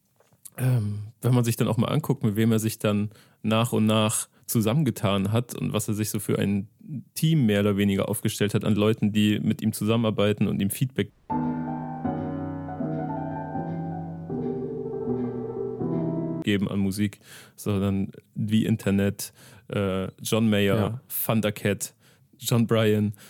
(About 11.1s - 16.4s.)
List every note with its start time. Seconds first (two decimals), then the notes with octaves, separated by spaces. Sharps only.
11.30 E2 D#3 A5
11.68 G5
12.04 F#2 D#3 F#5
12.68 F#5
12.79 F#2 D#3 E5
12.99 F#5
13.09 A5
13.17 G5
13.31 G5
13.35 A5
13.54 F#2 E3 G5
13.92 F#5
14.29 E2 C3 D#3 G4
14.38 A4
14.46 G4
14.53 A4
14.62 G4
14.69 A4
14.77 G4
14.85 A4
14.93 G4
15.01 A4
15.04 E2 B2 G4
15.17 A4
15.24 G4
15.33 A4
15.40 G4
15.49 A4
15.57 G4
15.79 E2 C3 E3 F#4
15.92 E4
15.98 D#4
16.16 E4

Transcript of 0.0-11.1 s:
ähm, wenn man sich dann auch mal anguckt, mit wem er sich dann nach und nach zusammengetan hat und was er sich so für ein Team mehr oder weniger aufgestellt hat an Leuten, die mit ihm zusammenarbeiten und ihm Feedback